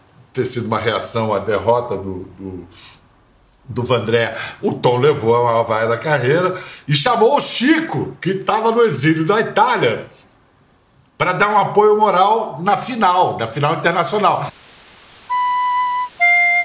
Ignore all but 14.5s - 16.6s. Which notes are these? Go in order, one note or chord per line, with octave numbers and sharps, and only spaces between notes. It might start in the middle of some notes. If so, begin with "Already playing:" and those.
B5
F5